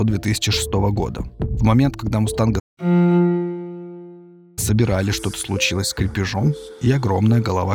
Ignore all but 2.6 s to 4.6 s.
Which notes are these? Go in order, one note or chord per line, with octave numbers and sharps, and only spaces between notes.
F3